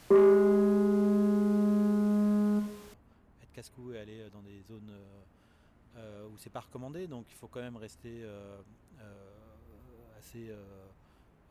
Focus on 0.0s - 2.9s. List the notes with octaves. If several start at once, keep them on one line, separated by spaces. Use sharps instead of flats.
G#3 G4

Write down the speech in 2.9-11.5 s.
être casse-cou et aller dans des zones où c'est pas recommandé, donc il faut quand même rester assez